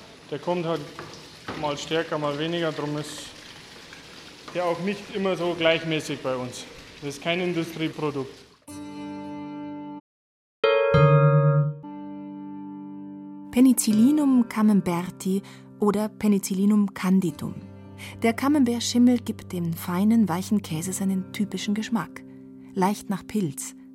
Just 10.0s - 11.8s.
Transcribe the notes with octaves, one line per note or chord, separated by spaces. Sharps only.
A4 A#4 C#5
D3 D#3 A#4 C#5 D#6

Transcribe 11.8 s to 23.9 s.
Penicillinum camemberti oder Penicillinum candidum. Der Camembert-Schimmel gibt dem feinen, weichen Käse seinen typischen Geschmack. Leicht nach Pilz,